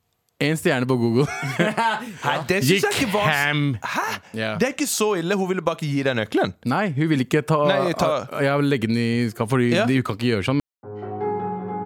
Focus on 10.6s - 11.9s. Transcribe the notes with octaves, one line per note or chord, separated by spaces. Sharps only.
G#2
G#2 F#4
F#3 G#4
F#3 G#4
G#2
G#4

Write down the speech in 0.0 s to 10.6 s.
Én stjerne på Google. Hæ, det synes jeg ikke var ham. Hæ? Ja. Det er ikke så ille. Hun ville bare ikke gi deg nøkkelen. Nei, hun vil ikke ta, Nei, ta- Jeg vil legge den i skap, fordi Ja. hun kan ikke gjøre sånn.